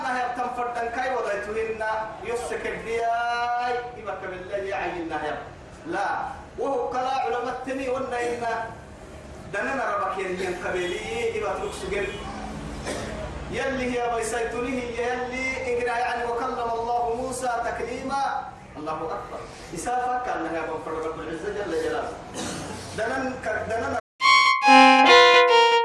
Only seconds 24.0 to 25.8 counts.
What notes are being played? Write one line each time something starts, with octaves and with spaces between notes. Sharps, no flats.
C6 C#6
C4 G#5
F4 B4
A#4